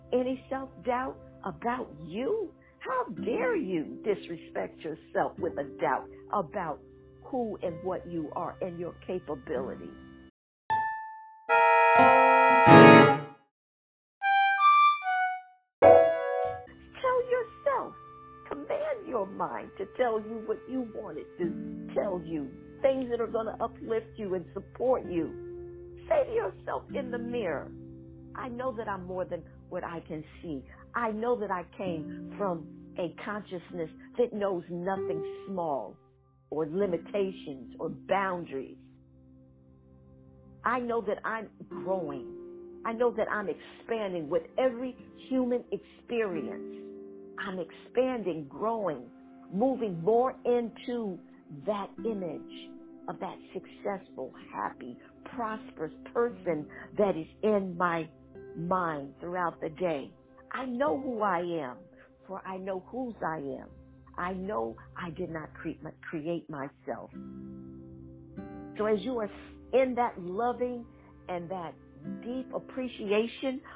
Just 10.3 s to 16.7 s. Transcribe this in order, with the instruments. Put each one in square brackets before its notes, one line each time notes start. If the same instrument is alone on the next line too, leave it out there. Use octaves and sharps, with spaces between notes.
[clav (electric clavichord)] A5
[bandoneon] A#4 E5 G#5
[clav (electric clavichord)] C4 F5
[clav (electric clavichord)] A#2 E3 [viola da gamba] D3 C#4 [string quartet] G#4
[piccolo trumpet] G5
D6
F#5
[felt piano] B4 C#5 E5 F#5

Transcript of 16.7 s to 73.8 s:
Tell yourself, command your mind to tell you what you want it to tell you, things that are going to uplift you and support you. Say to yourself in the mirror, I know that I'm more than what I can see. I know that I came from a consciousness that knows nothing small or limitations or boundaries. I know that I'm growing. I know that I'm expanding with every human experience. I'm expanding, growing, moving more into that image of that successful, happy, prosperous person that is in my mind throughout the day. I know who I am, for I know whose I am. I know I did not create myself. So as you are in that loving and that deep appreciation